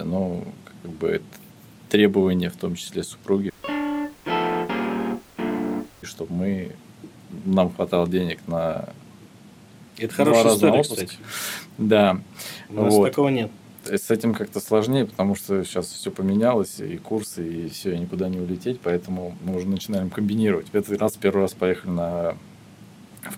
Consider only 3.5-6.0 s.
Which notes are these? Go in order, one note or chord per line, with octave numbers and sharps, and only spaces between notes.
D4 C#5
D#3 F3 A3 B3 A4
A#2 G3 C4 C#4 G#4 A#4
G2 A#2 D3 A3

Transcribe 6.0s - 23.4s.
чтобы мы нам хватало денег на Это хорошая история, отпуск. кстати. да У нас Вот. такого нет. с этим как-то сложнее, потому что сейчас все поменялось, и курсы, и все, и никуда не улететь, поэтому мы уже начинаем комбинировать. В этот раз первый раз поехали на, в